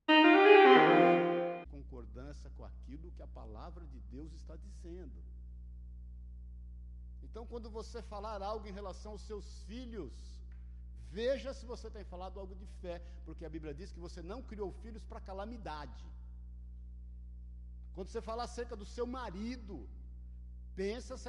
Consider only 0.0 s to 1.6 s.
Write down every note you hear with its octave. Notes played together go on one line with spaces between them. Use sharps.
D#4
F4
G4
G#4
G4
C4
D#3
F3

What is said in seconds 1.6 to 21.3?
concordância com aquilo que a palavra de Deus está dizendo. Então, quando você falar algo em relação aos seus filhos, veja se você tem falado algo de fé, porque a Bíblia diz que você não criou filhos para calamidade. Quando você falar acerca do seu marido, pensa se